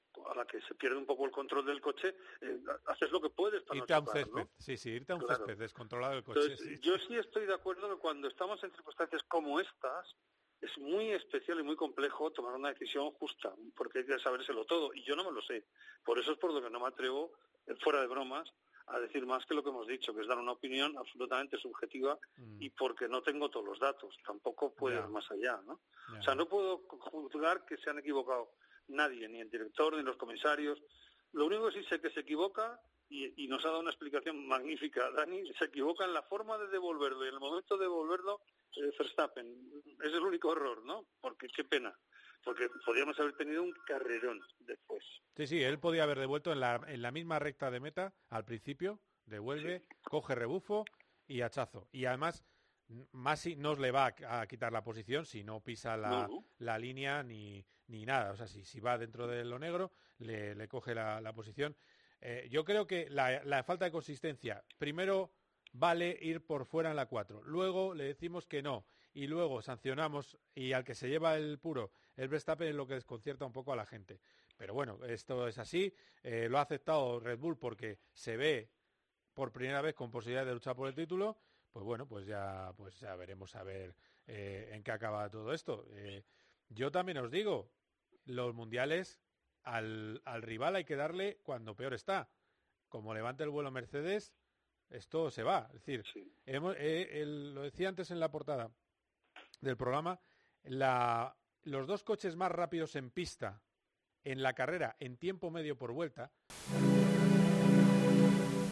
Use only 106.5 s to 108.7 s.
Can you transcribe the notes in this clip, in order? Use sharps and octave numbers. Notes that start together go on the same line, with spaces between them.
C#3 E3 G3 B4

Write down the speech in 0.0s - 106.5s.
a la que se pierde un poco el control del coche, eh, haces lo que puedes para Irte no a un césped, ¿no? sí, sí, irte a un Claro. césped descontrolado del coche. Entonces, sí. yo sí estoy de acuerdo que cuando estamos en circunstancias como estas, es muy especial y muy complejo tomar una decisión justa, porque hay que sabérselo todo, y yo no me lo sé. Por eso es por lo que no me atrevo, fuera de bromas, a decir más que lo que hemos dicho, que es dar una opinión absolutamente subjetiva y porque no tengo todos los datos. Tampoco puedo Mm. Ya. ir más allá, ¿no? O sea, no puedo juzgar que se han equivocado nadie, ni el director, ni los comisarios. Lo único que sí sé que se equivoca, y, y nos ha dado una explicación magnífica, Dani, se equivoca en la forma de devolverlo y en el momento de devolverlo, eh, Verstappen. Ese es el único error, ¿no? Porque qué pena. Porque podríamos haber tenido un carrerón después. Sí, sí, él podía haber devuelto en la, en la misma recta de meta al principio, devuelve, coge rebufo y hachazo. Y además, Masi no le va a, a quitar la posición si no pisa la, No. la línea ni, ni nada. O sea, si, si va dentro de lo negro, le, le coge la, la posición. Eh, yo creo que la, la falta de consistencia, primero vale ir por fuera en la 4, luego le decimos que no y luego sancionamos y al que se lleva el puro, el Verstappen es lo que desconcierta un poco a la gente. Pero bueno, esto es así, eh, lo ha aceptado Red Bull porque se ve por primera vez con posibilidad de luchar por el título, pues bueno, pues ya, pues ya veremos a ver eh, en qué acaba todo esto. Eh, yo también os digo, los mundiales al, al rival hay que darle cuando peor está. Como levante el vuelo Mercedes, esto se va. Es decir, hemos- eh, el- lo decía antes en la portada del programa, la- los dos coches más rápidos en pista en la carrera en tiempo medio por vuelta,